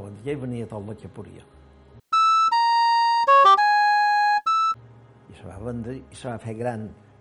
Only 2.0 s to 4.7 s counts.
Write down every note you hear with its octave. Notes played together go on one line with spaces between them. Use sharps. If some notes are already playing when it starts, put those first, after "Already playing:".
E6
A#5
C#5
G4
G#5
E6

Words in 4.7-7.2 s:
I se va vendre i se va fer gran.